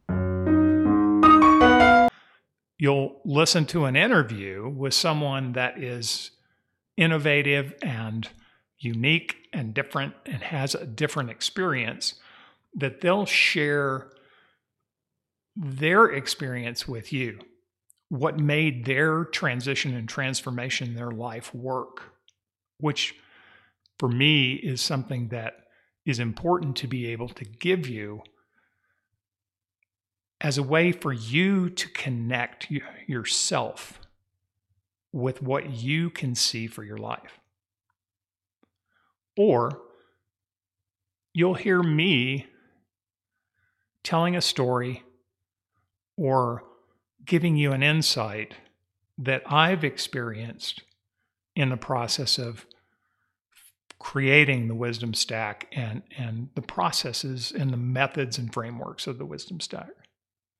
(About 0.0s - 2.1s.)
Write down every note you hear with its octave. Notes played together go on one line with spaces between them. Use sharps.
F#2
D#4
G#2
D#4 D#6
C#6
B3 F#5
F5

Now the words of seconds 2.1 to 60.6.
You'll listen to an interview with someone that is innovative and unique and different and has a different experience, that they'll share their experience with you what made their transition and transformation in their life work, which for me is something that is important to be able to give you as a way for you to connect yourself with what you can see for your life. Or you'll hear me telling a story or giving you an insight that I've experienced in the process of creating the wisdom stack and, and the processes and the methods and frameworks of the wisdom stack.